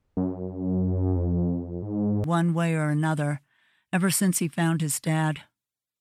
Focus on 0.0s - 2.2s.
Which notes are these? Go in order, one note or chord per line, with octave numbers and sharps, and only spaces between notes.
F#2
F2
G#2